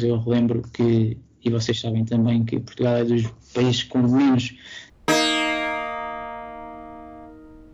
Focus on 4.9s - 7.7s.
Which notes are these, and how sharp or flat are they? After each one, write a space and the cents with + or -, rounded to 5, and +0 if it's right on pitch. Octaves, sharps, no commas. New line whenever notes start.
A#3 +0 D#4 +5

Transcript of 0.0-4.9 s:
Eu relembro que, e vocês sabem também, que Portugal é dos países com menos